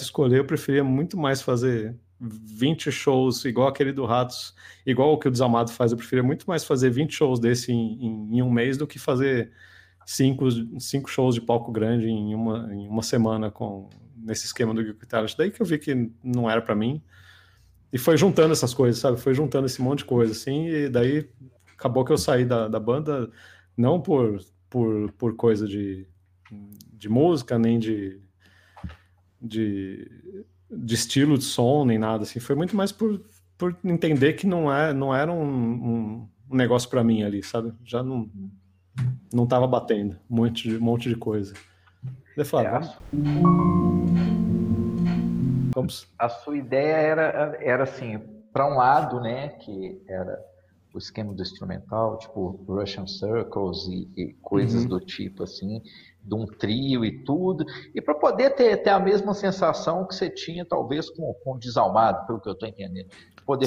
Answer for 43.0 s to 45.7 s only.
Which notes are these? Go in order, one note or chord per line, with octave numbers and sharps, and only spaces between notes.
D3
F3
C#6
F#2 C6
A#3
F3
A3
A#2
A#2
F3
A#3
C3